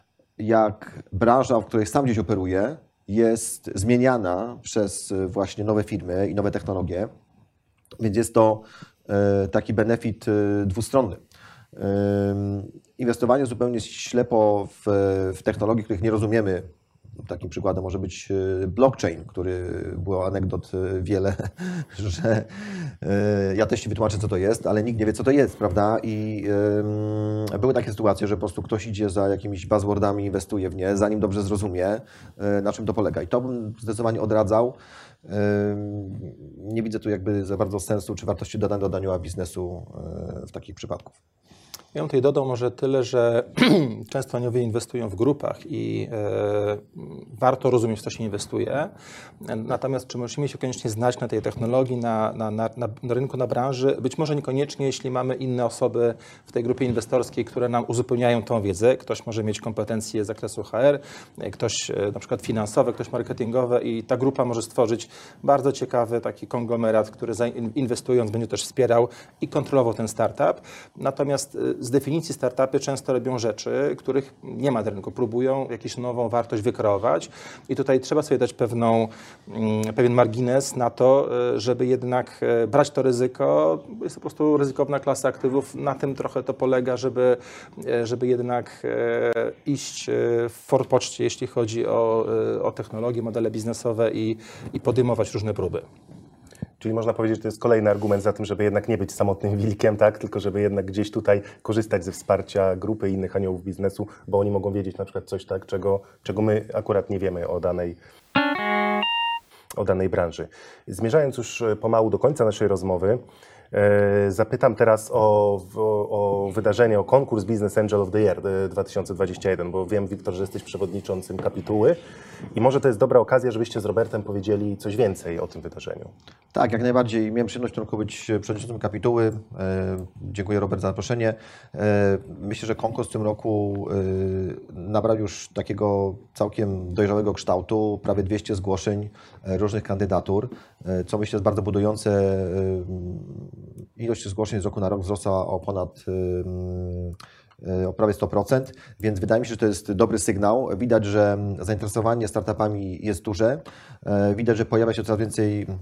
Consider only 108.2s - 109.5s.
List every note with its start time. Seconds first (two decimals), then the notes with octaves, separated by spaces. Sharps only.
108.36 C#4 D4
108.55 G#3 F#4
109.03 A#5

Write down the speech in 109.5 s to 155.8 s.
o danej branży. Zmierzając już e, pomału do końca naszej rozmowy, zapytam teraz o, o, o wydarzenie, o konkurs Business Angel of the Year e, 2021, bo wiem, Wiktor, że jesteś przewodniczącym kapituły i może to jest dobra okazja, żebyście z Robertem powiedzieli coś więcej o tym wydarzeniu. Tak, jak najbardziej. Miałem przyjemność tylko być przewodniczącym kapituły. E, Dziękuję Robert za zaproszenie. E, Myślę, że konkurs w tym roku e, nabrał już takiego całkiem dojrzałego kształtu. Prawie 200 zgłoszeń e, różnych kandydatur, e, co myślę jest bardzo budujące. E, Ilość zgłoszeń z roku na rok wzrosła o ponad e, o prawie 100%, więc wydaje mi się, że to jest dobry sygnał. Widać, że zainteresowanie startupami jest duże. E, Widać, że pojawia się coraz więcej